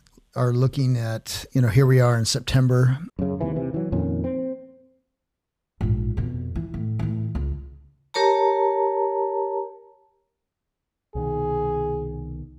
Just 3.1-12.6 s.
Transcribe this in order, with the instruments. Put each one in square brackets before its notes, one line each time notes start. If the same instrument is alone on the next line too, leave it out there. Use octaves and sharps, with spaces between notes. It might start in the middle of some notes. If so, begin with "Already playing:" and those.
[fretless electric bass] F#2 C#3
D#2 C3 E3
C3 E3
E3 F#3
F2 A#2 D#3 C#4
C4
[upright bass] A#1 G#2
F2 B2
E3
A2
A2 E3
C#2
[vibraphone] G4 A#4 C#5 A5 A#5
[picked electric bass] C2 B2 D#3 [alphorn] G#4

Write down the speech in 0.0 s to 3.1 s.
are looking at, you know, here we are in September